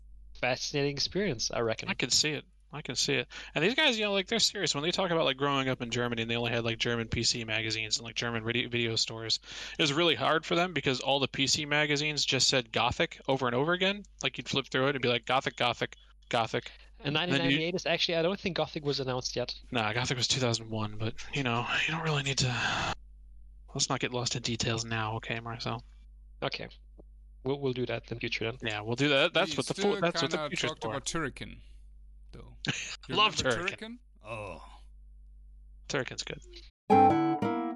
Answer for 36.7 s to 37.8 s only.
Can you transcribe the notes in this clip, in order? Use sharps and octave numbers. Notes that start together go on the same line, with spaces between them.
G2 C4 A4 B4 G5 G#5
D3 E4 F#5
A#3 E4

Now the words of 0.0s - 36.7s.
fascinating experience, I reckon. I can see it. I can see it. And these guys, you know, like they're serious when they talk about like growing up in Germany and they only had like German PC magazines and like German video, video stores. It was really hard for them because all the PC magazines just said Gothic over and over again. Like you'd flip through it and be like Gothic, Gothic, Gothic. And 1998 is actually, I don't think Gothic was announced yet. Nah, Gothic was 2001, but you know, you don't really need to. Let's not get lost in details now, okay, Marcel? Okay, we'll we'll do that in the future then. Yeah, we'll do that. That's We what the still fu- that's what the kinda talked for. about Turrican, though. You Love remember Turrican. Oh, Turrican's good.